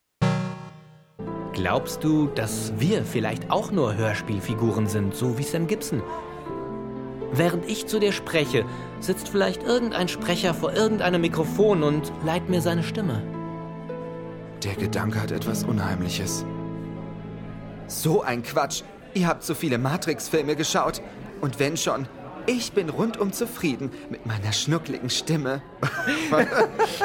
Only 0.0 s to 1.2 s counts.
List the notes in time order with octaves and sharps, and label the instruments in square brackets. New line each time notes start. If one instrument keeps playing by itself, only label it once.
[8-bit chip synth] B2 D#3 F#3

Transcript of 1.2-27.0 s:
Glaubst du, dass wir vielleicht auch nur Hörspielfiguren sind, so wie Sam Gibson? Während ich zu dir spreche, sitzt vielleicht irgendein Sprecher vor irgendeinem Mikrofon und leiht mir seine Stimme. Der Gedanke hat etwas Unheimliches. So ein Quatsch. Ihr habt so viele Matrix-Filme geschaut. Und wenn schon, ich bin rundum zufrieden mit meiner schnuckligen Stimme.